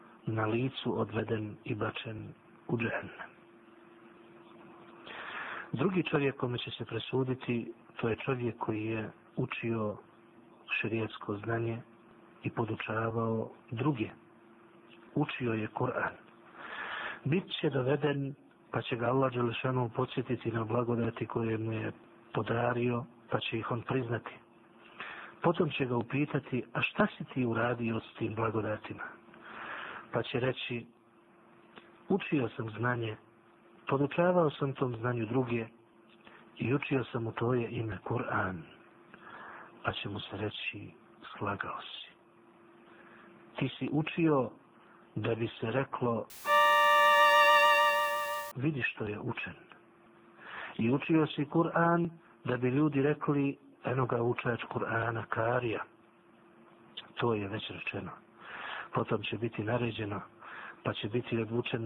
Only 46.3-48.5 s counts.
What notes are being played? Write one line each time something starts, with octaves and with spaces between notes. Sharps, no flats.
D5 A#5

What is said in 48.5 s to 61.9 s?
vidi što je učen. I učio si Kur'an da bi ljudi rekli eno ga učač Kur'ana Karija. To je već rečeno. Potom će biti naređeno pa će biti odvučen